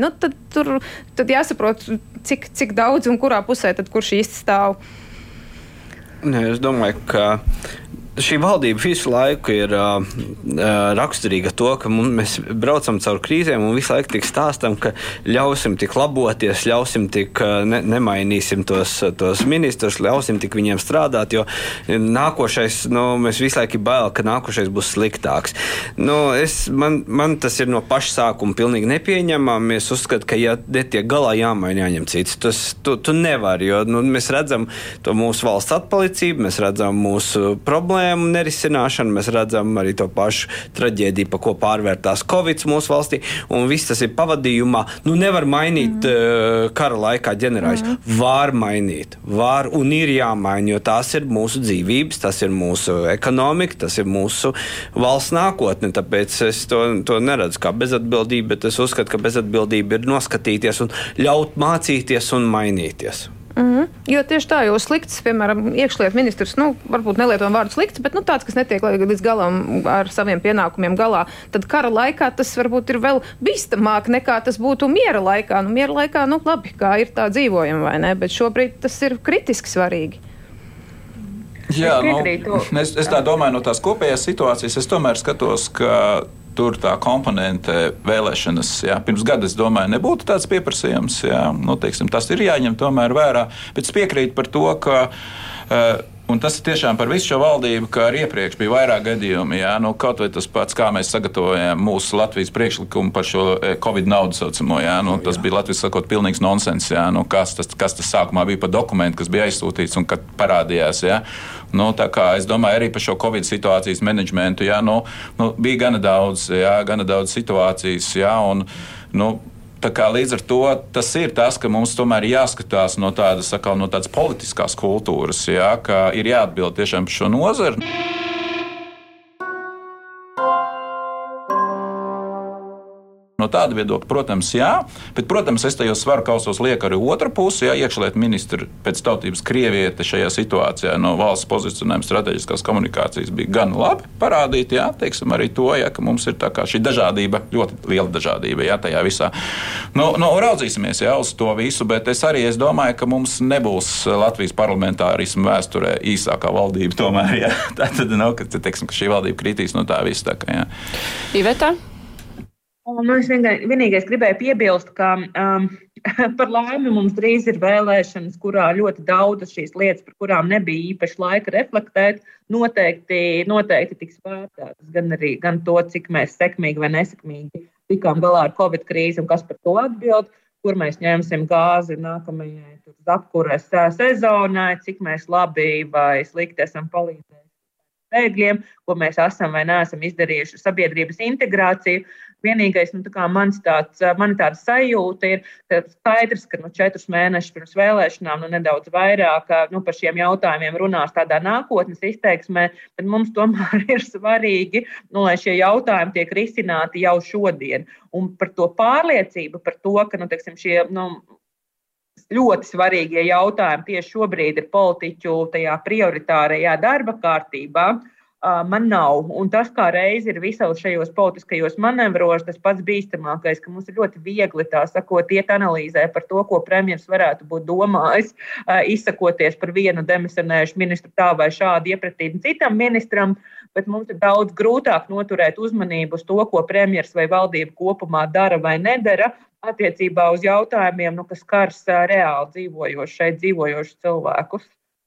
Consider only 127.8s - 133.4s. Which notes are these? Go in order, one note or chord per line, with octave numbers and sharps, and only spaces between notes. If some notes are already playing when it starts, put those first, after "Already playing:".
E4 F4
F#4
C4 F5 C6
G3 D5 C6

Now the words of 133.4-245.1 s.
No tāda viedokļa, protams, jā, bet, protams, es tajos svaru kausos lieku arī otru pusi. Jā, iekšlietu ministri pēc tautības krieviete šajā situācijā no valsts pozicionējuma strateģiskās komunikācijas bija gan labi parādīt, jā, teiksim, arī to, jā, ka mums ir šī dažādība, ļoti liela dažādība jā, tajā visā. Nu, nu, raudzīsimies jā, uz to visu, bet es arī es domāju, ka mums nebūs Latvijas parlamentāri komunismu vēsturē īsākā valdība. Tomēr, jā. Tā tad nav, ka, teiksim, ka šī valdība kritīs no tā visa. Tā kā, Iveta? Nu, es vienīgais gribēju piebilst, ka um, par laimi mums drīz ir vēlēšanas, kurā ļoti daudzas šīs lietas, par kurām nebija īpaši laika reflektēt, noteikti, noteikti tiks vērtētas. Gan arī gan to, cik mēs sekmīgi vai nesekmīgi tikām galā ar Covid krīzi un kas par to atbild kur mēs ņemsim gāzi nākamajai apkures sezonai, cik mēs labi vai slikti esam palīdzējuši bēgļiem, ko mēs esam vai neesam izdarījuši sabiedrības integrāciju. Vienīgais, nu, tā mans tāds, man tāda sajūta ir, ka skaidrs, ka nu, četrus mēnešus pirms vēlēšanām, nu, nedaudz vairāk nu, par šiem jautājumiem runās tādā nākotnes izteiksmē, bet mums tomēr ir svarīgi, nu, lai šie jautājumi tiek risināti jau šodien. Un par to pārliecību, par to, ka nu, teiksim, šie nu, ļoti svarīgie jautājumi tieši šobrīd ir politiķu tajā prioritārajā darba kārtībā. Man nav. Un tas, kā reizi ir visos šajos politiskajos manevros, tas pats bīstamākais, ka mums ir ļoti viegli tā sakot, iet analīzē par to, ko premjerministrs varētu būt domājis, izsakoties par vienu demisionējušu ministru tā vai šādi iepratīm citam ministram, bet mums ir daudz grūtāk noturēt uzmanību uz to, ko premjerministrs vai valdība kopumā dara vai nedara. Attiecībā uz jautājumiem, nu, kas skars reāli dzīvojošus, šeit dzīvojošus cilvēkus.